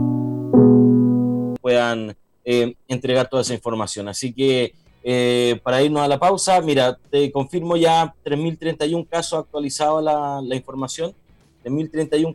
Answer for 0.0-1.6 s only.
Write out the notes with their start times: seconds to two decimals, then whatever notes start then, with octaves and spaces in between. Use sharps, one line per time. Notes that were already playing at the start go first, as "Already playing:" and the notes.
Already playing: B2 D4
0.53 B2 G#3 B3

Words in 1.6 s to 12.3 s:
puedan eh, entregar toda esa información. Así que para irnos a la pausa, mira, te confirmo ya 3.031 casos actualizados la, la información, 3.031